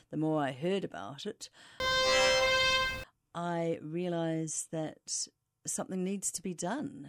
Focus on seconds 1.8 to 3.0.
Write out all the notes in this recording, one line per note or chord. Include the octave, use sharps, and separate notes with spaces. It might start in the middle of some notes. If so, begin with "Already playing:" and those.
Already playing: C5
G3 C4 E4 G4
C5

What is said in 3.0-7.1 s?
I realized that something needs to be done.